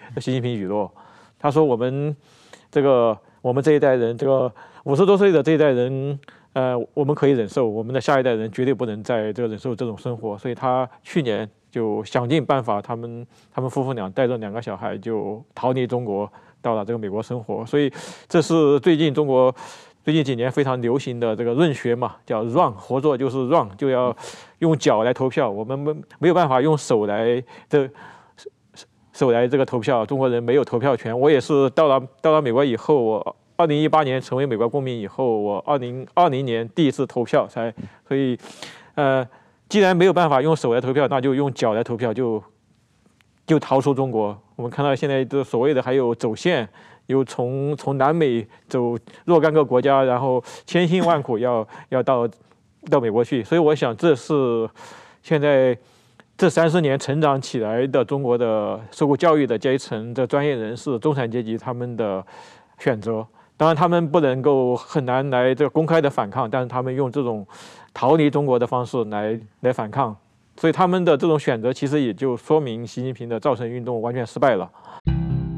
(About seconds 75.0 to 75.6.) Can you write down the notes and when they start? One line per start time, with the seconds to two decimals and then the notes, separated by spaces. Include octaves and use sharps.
75.07 C2 E3
75.30 C3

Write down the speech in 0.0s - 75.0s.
习近平语录，他说我们这个我们这一代人，这个五十多岁的这一代人，呃，我们可以忍受，我们的下一代人绝对不能再这个忍受这种生活，所以他去年就想尽办法，他们他们夫妇俩带着两个小孩就逃离中国。到了这个美国生活，所以这是最近中国 最近几年非常流行的这个润学嘛，叫 run 合作就是 run，就要 用脚来投票，我们没没有办法用手来这手来这个投票，中国人没有投票权。我也是到了到了美国以后，我二零一八年成为美国公民以后，我二零二零年第一次投票才，所以呃，既然没有办法用手来投票，那就用脚来投票就。就逃出中国，我们看到现在这所谓的还有走线，有从从南美走若干个国家，然后千辛万苦要要到到美国去，所以我想这是现在这三十年成长起来的中国的受过教育的阶层的专业人士、中产阶级他们的选择。当然，他们不能够很难来这个公开的反抗，但是他们用这种逃离中国的方式来来反抗。所以他们的这种选择，其实也就说明习近平的造神运动完全失败了。